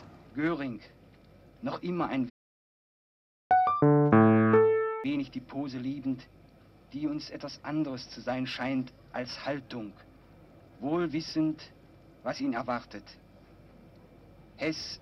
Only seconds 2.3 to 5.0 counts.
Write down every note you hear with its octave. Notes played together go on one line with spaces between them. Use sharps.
F#5
D6
D3
A2
A4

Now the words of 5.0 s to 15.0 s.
wenig die Pose liebend, die uns etwas anderes zu sein scheint als Haltung, wohl wissend, was ihn erwartet. Hess